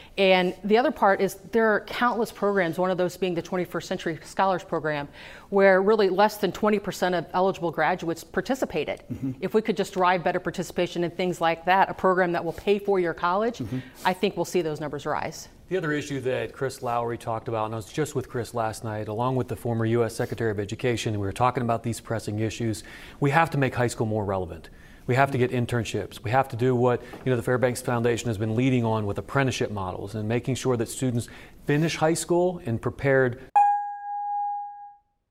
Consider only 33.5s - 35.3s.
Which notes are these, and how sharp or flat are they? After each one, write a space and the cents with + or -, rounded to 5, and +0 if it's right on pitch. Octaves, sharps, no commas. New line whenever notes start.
G#5 -25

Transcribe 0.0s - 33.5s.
And the other part is there are countless programs, one of those being the 21st Century Scholars Program, where really less than 20% of eligible graduates participated. Mm-hmm. If we could just drive better participation in things like that, a program that will pay for your college, mm-hmm. I think we'll see those numbers rise. The other issue that Chris Lowery talked about, and I was just with Chris last night, along with the former U.S. Secretary of Education, we were talking about these pressing issues. We have to make high school more relevant. We have to get internships. We have to do what you know the Fairbanks Foundation has been leading on with apprenticeship models and making sure that students finish high school and prepared